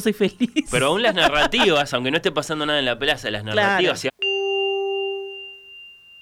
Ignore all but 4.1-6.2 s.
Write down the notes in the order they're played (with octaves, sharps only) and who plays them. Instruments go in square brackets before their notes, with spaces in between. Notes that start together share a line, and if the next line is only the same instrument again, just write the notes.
[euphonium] G4 [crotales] F7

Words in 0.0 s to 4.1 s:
soy feliz. Pero aún las narrativas, aunque no esté pasando nada en la plaza, las narrativas se